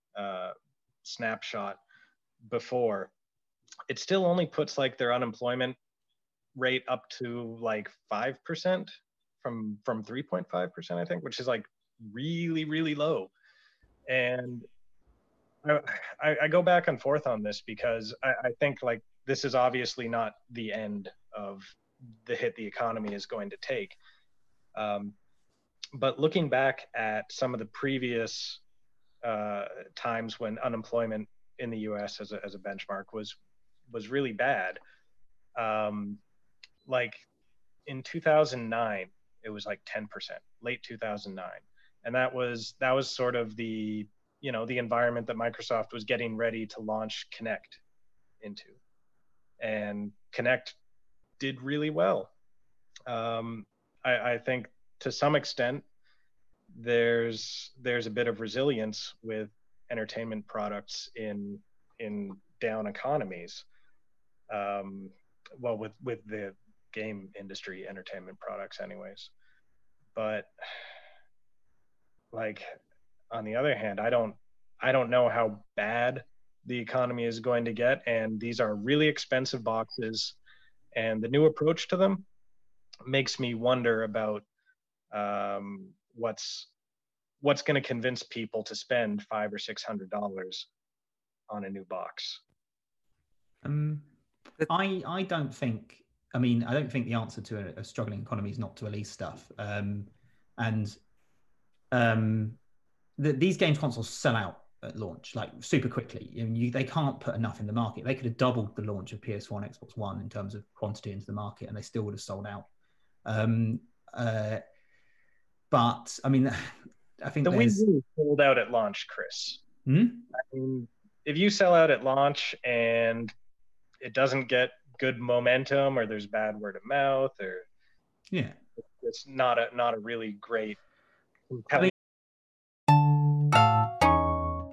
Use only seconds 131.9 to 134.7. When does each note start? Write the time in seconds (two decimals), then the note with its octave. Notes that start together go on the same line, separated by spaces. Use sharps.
132.88 D3 A5
133.52 A2 F#4 F5 A5 E6
134.01 E2 C#4 D#4 C#6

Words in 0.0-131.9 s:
uh, snapshot before. It still only puts like their unemployment rate up to like five percent from from 3.5 percent, I think, which is like really really low. And I, I, go back and forth on this because I, I think like this is obviously not the end of the hit the economy is going to take. Um, but looking back at some of the previous uh, times when unemployment in the U.S. as a, as a benchmark was was really bad, um, like in 2009, it was like 10%, late 2009, and that was that was sort of the you know the environment that Microsoft was getting ready to launch Kinect into, and Kinect did really well. Um, I, I think to some extent there's there's a bit of resilience with entertainment products in in down economies. Um, well, with with the game industry, entertainment products, anyways. But like on the other hand, I don't I don't know how bad the economy is going to get, and these are really expensive boxes, and the new approach to them makes me wonder about um, what's what's going to convince people to spend five or six hundred dollars on a new box. Um, I I don't think. I mean, I don't think the answer to a, a struggling economy is not to release stuff. Um, and um, the, these games consoles sell out at launch like super quickly. I mean, you, they can't put enough in the market. They could have doubled the launch of PS4 and Xbox One in terms of quantity into the market, and they still would have sold out. Um, uh, but I mean, I think the Wii sold out at launch, Chris. Hmm? I mean, if you sell out at launch and it doesn't get good momentum, or there's bad word of mouth, or yeah, it's not a not a really great compelling